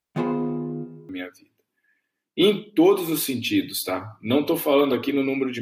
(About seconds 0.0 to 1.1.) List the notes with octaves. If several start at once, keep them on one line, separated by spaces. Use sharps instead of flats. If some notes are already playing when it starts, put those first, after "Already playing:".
D#3 B3 F4 G#4 C5 B5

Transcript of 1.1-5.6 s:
minha vida em todos os sentidos, tá? Não estou falando aqui no número de